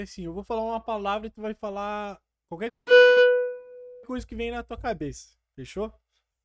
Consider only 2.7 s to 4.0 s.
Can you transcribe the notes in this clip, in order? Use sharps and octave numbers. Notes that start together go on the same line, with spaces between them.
B4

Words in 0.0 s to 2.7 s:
assim. Eu vou falar uma palavra e tu vai falar qualquer